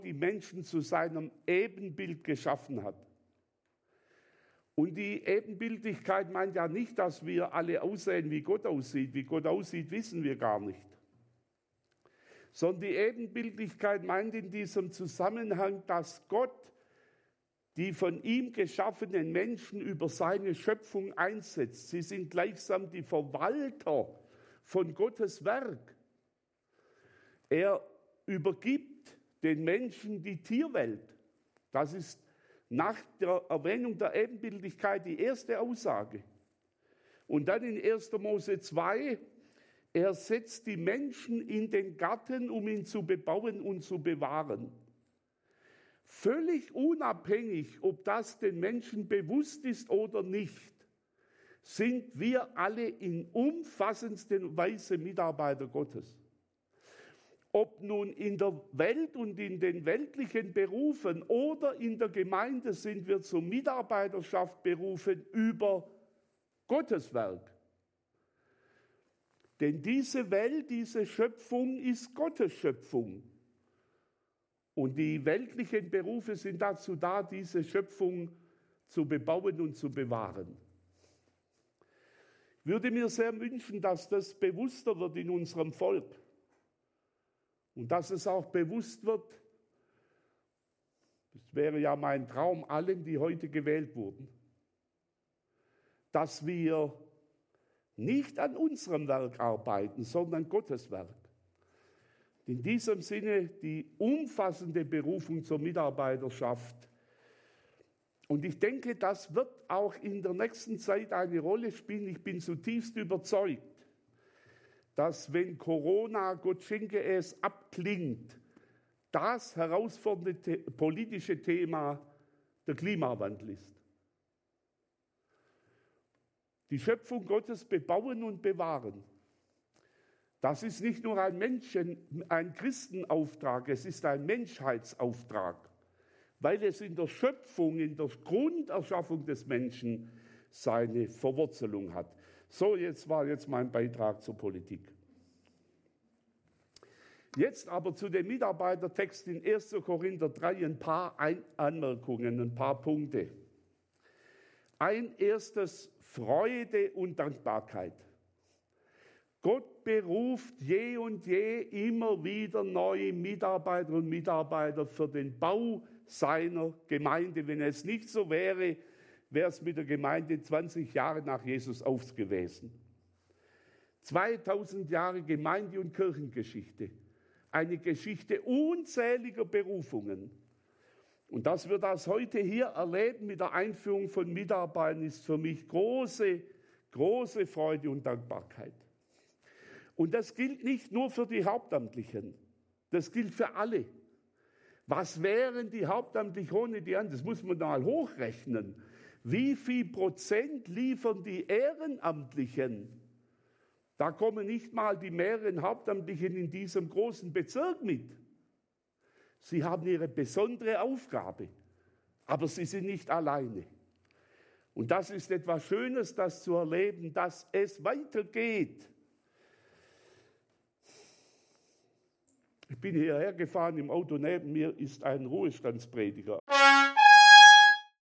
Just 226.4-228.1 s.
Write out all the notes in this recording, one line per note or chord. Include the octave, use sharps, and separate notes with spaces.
C#4
G#5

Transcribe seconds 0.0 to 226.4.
die Menschen zu seinem Ebenbild geschaffen hat. Und die Ebenbildlichkeit meint ja nicht, dass wir alle aussehen, wie Gott aussieht. Wie Gott aussieht, wissen wir gar nicht. Sondern die Ebenbildlichkeit meint in diesem Zusammenhang, dass Gott die von ihm geschaffenen Menschen über seine Schöpfung einsetzt. Sie sind gleichsam die Verwalter von Gottes Werk. Er übergibt den Menschen die Tierwelt. Das ist nach der Erwähnung der Ebenbildlichkeit die erste Aussage. Und dann in 1. Mose 2, er setzt die Menschen in den Garten, um ihn zu bebauen und zu bewahren. Völlig unabhängig, ob das den Menschen bewusst ist oder nicht, sind wir alle in umfassendster Weise Mitarbeiter Gottes. Ob nun in der Welt und in den weltlichen Berufen oder in der Gemeinde sind wir zur Mitarbeiterschaft berufen über Gottes Werk. Denn diese Welt, diese Schöpfung ist Gottes Schöpfung. Und die weltlichen Berufe sind dazu da, diese Schöpfung zu bebauen und zu bewahren. Ich würde mir sehr wünschen, dass das bewusster wird in unserem Volk und dass es auch bewusst wird, das wäre ja mein Traum allen, die heute gewählt wurden, dass wir nicht an unserem Werk arbeiten, sondern Gottes Werk. In diesem Sinne die umfassende Berufung zur Mitarbeiterschaft. Und ich denke, das wird auch in der nächsten Zeit eine Rolle spielen. Ich bin zutiefst überzeugt, dass wenn Corona, Gott schenke es, abklingt, das herausfordernde politische Thema der Klimawandel ist. Die Schöpfung Gottes bebauen und bewahren. Das ist nicht nur ein Menschen, ein Christenauftrag, es ist ein Menschheitsauftrag. weil es in der Schöpfung, in der Grunderschaffung des Menschen seine Verwurzelung hat. So, jetzt war jetzt mein Beitrag zur Politik. Jetzt aber zu dem Mitarbeitertext in 1. Korinther 3 ein paar Anmerkungen, ein paar Punkte. Ein erstes Freude und Dankbarkeit. Gott beruft je und je immer wieder neue Mitarbeiter und Mitarbeiter für den Bau seiner Gemeinde. Wenn es nicht so wäre, wäre es mit der Gemeinde 20 Jahre nach Jesus auf gewesen. 2000 Jahre Gemeinde- und Kirchengeschichte. Eine Geschichte unzähliger Berufungen. Und dass wir das heute hier erleben mit der Einführung von Mitarbeitern, ist für mich große, große Freude und Dankbarkeit. Und das gilt nicht nur für die Hauptamtlichen, das gilt für alle. Was wären die Hauptamtlichen ohne die anderen? Das muss man mal hochrechnen. Wie viel Prozent liefern die Ehrenamtlichen? Da kommen nicht mal die mehreren Hauptamtlichen in diesem großen Bezirk mit. Sie haben ihre besondere Aufgabe, aber sie sind nicht alleine. Und das ist etwas Schönes, das zu erleben, dass es weitergeht. Ich bin hierher gefahren, im Auto neben mir ist ein Ruhestandsprediger